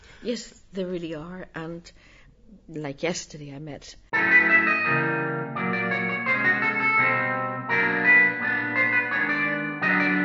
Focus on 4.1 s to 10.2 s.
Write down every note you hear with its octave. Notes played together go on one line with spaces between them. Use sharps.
A2 F#3 A3 C#4 A4
B4
E5
D#5
C#3 E3 G3 A#3
A#2 F#3 A#3 D5
D5
C#5
C#5
B2 G#3 C#4 C5
F#4
A4
A4
B2 G3 C4
B2 F#3 A#3 D4 A#4
B4
A#2 G3 B3 D4
C5
B4
D#3 G#3 B3 D4 C#5
D5
D3 F#3 B3 D4 D#5
D5